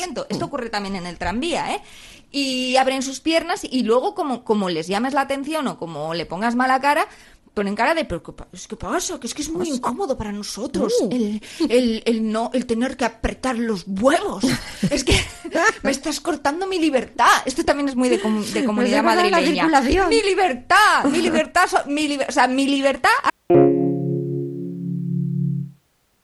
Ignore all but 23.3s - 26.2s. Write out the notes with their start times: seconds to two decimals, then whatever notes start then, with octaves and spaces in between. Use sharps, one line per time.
23.50 C#3 F3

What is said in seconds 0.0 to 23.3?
asiento. Esto ocurre también en el tranvía, ¿eh? Y abren sus piernas y luego, como, como les llames la atención o como le pongas mala cara, ponen cara de, pero ¿qué, pa- es que pasa? Que es que es muy incómodo para nosotros Uh. el, el, el no, el tener que apretar los huevos. es que me estás cortando mi libertad. Esto también es muy de, com- de comunidad madrileña. Mi libertad, mi libertad, so- mi liber- o sea, mi libertad